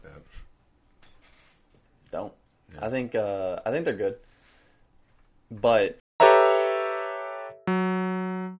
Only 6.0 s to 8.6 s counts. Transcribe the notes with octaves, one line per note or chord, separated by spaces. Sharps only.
G4 A4 B4 C#5 E5 A#5
F#3